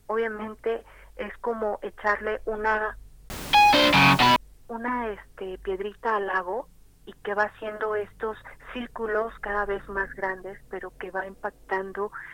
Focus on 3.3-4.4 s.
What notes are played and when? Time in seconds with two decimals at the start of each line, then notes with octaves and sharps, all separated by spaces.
3.55 G#5
3.74 D4 C5
3.94 F#2 C#3
4.20 B2 B4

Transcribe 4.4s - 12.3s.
una este piedrita al lago y que va haciendo estos círculos cada vez más grandes, pero que va impactando